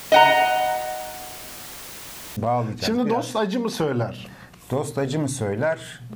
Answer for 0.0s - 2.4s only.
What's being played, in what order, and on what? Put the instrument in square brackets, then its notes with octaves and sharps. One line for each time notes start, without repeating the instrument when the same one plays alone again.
[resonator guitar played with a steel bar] D#5 F#5 A#5